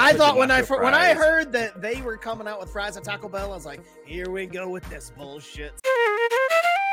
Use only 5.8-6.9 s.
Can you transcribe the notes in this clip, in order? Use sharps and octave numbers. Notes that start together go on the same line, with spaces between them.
C5
A#4
G#4
A#4
A#4
C5
E5
F5
G5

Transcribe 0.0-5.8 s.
I put the thought when I nacho fir- when I heard that they were coming out with fries at Taco Bell, I was like, "Here we go with this bullshit,